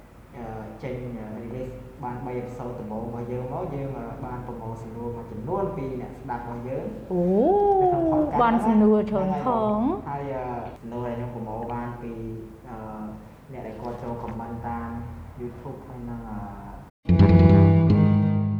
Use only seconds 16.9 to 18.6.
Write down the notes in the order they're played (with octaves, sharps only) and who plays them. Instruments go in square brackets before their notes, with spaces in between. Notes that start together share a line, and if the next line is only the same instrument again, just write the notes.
[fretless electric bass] F2 [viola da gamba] E3
[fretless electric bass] G2
F2
F#2
G2
[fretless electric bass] G#2 [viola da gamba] D#3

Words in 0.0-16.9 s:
អឺចេញ release បាន3អេពីសូតដំបូងរបស់យើងមកយើងអឺបានប្រមូលសំណួរមួយចំនួនពីអ្នកស្ដាប់របស់យើងអូ នៅក្នុង podcast បានសំណួរច្រើនហ្នឹងផហើយង ហើយអឺសំណួរដែលខ្ញុំប្រមូលបានពី YouTube ហើយនិងអឺ